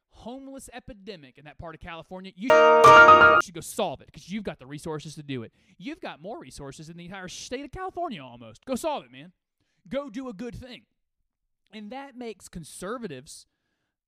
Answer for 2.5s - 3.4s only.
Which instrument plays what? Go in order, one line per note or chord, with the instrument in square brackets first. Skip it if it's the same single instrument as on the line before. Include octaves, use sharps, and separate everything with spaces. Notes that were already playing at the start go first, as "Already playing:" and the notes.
Already playing: [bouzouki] A#3 D#4 A#4 [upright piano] D#6
[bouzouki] A#3 D#4 A#4 [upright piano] D6
[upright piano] F6
D#6
F6